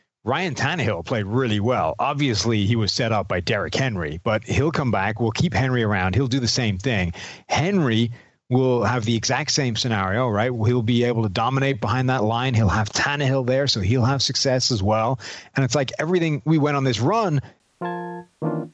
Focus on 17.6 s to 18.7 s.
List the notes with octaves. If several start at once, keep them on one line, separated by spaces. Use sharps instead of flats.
F3 F4 A#4 F5 A5 G#6
D#3 E3 A#3 C#4 D4 F4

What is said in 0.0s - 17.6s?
Ryan Tannehill played really well. Obviously, he was set up by Derrick Henry, but he'll come back. We'll keep Henry around. He'll do the same thing. Henry will have the exact same scenario, right? He'll be able to dominate behind that line. He'll have Tannehill there, so he'll have success as well. And it's like everything we went on this run